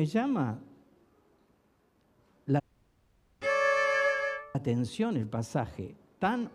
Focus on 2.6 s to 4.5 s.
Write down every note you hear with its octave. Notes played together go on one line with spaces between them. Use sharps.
A4 C#5 D5